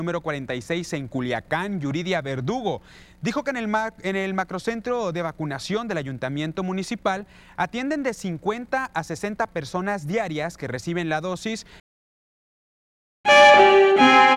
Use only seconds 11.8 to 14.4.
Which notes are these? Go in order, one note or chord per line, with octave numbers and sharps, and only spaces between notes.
D5 G#5
G4
C4 G#5